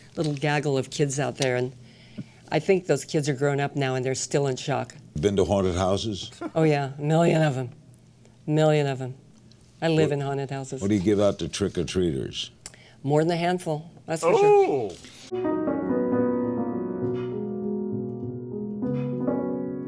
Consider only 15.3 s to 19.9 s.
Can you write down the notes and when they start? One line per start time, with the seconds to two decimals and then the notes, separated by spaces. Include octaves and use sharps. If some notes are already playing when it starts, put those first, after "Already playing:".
Already playing: A#2 F#4
15.44 D#4
15.52 F#3
15.67 C#4
15.82 F#3
15.89 B3
16.12 A#2 B3
16.42 A#2
16.57 A#3
16.72 F#3
17.01 B2
17.32 G#3
17.62 G#3
17.92 B2
18.22 B2
18.52 G#3
18.82 C#3 B3
19.12 F#3
19.20 B3
19.27 C#4
19.42 F#3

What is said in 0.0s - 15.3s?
little gaggle of kids out there, and I think those kids are grown up now, and they're still in shock. Been to haunted houses? Oh yeah, a million of them, a million of them. I live in haunted houses. What do you give out to trick or treaters? More than a handful. That's for Oh.